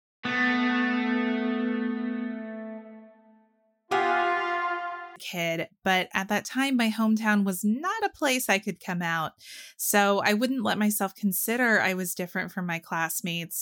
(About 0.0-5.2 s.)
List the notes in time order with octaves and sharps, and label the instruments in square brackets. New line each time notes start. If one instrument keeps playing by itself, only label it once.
[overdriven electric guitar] A3 [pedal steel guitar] B3
[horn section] F4 [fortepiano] G4 [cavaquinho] F#5 G#5 D#6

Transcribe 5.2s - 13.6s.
kid, but at that time, my hometown was not a place I could come out. So I wouldn't let myself consider I was different from my classmates.